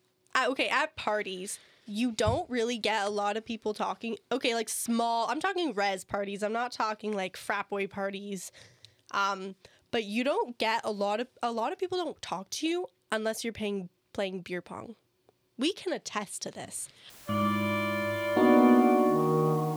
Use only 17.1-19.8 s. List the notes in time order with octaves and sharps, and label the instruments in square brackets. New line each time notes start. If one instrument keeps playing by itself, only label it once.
[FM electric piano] G#2 [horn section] E4 F4 D5
[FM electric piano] A#3 D4 D#4 [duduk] B3 [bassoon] F#4
[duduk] D#3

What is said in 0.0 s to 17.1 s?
okay, at parties, you don't really get a lot of people talking. Okay, like small. I'm talking res parties. I'm not talking like frat boy parties. Um, but you don't get a lot of a lot of people don't talk to you unless you're paying playing beer pong. We can attest to this.